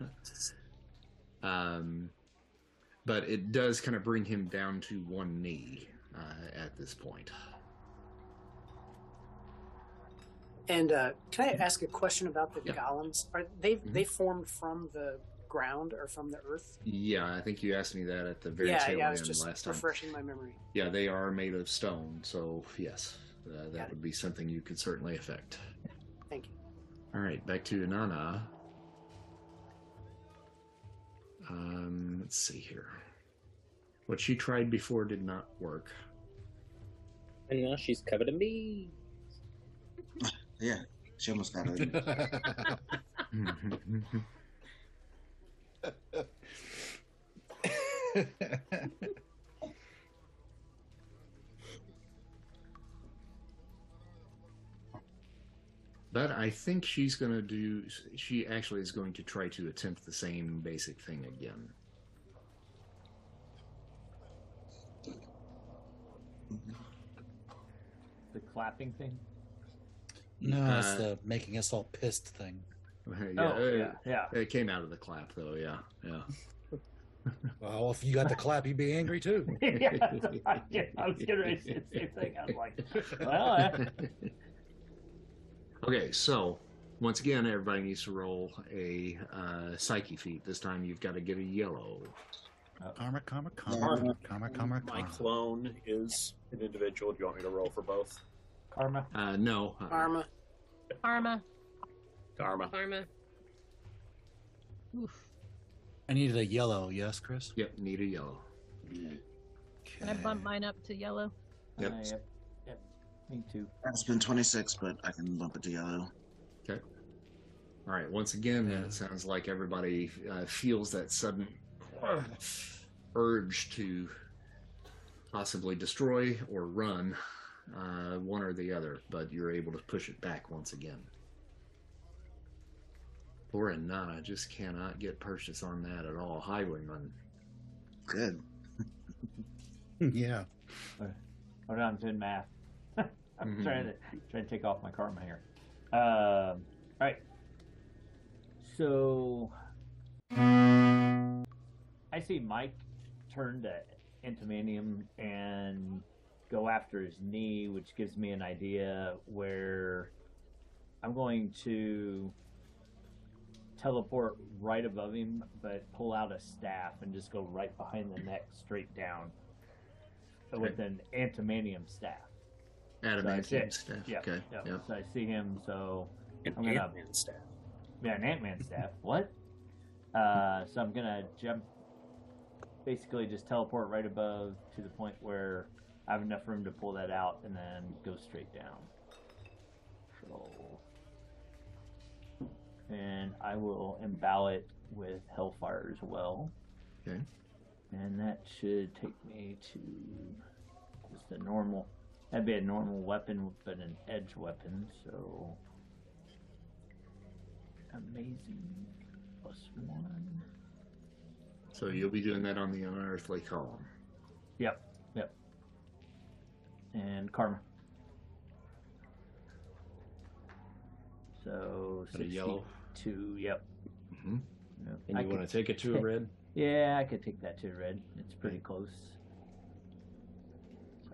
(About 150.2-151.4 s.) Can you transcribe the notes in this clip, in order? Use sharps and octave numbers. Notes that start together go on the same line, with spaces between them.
B2 B3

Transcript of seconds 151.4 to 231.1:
I see Mike turn to Antimanium and go after his knee, which gives me an idea where I'm going to teleport right above him, but pull out a staff and just go right behind the neck, straight down, with an Antimanium staff. Adamantium So staff. Yeah. Okay. yeah. Yep. So I see him. So And I'm gonna- Ant-Man staff. yeah, an Ant Man staff. What? Uh, so I'm gonna jump, basically just teleport right above to the point where I have enough room to pull that out and then go straight down. So, and I will embowel it with Hellfire as well, Okay. and that should take me to just a normal. That'd be a normal weapon, but an edge weapon. So amazing plus one. So you'll be doing that on the unearthly column. Yep, yep. And karma. So Got a yellow. Two. Yep. hmm yep. And I you could- want to take it to a red? Yeah, I could take that to a red. It's pretty close. So